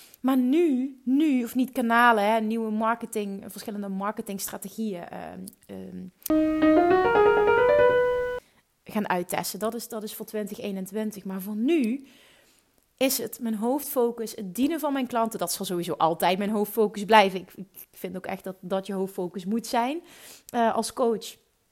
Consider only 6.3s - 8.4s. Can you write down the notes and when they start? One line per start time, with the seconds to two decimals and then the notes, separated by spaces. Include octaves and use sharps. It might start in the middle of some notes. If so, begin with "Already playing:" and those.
Already playing: D#4
6.62 D#4
6.76 F4
6.90 F#4
7.05 A#4
7.15 G#4
7.26 A#4
7.37 G#4
7.47 A#4
7.57 B4
7.69 D5
7.79 B4
7.90 B4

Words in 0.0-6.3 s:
Maar nu, nu, of niet kanalen, hè, nieuwe marketing, verschillende marketingstrategieën uh,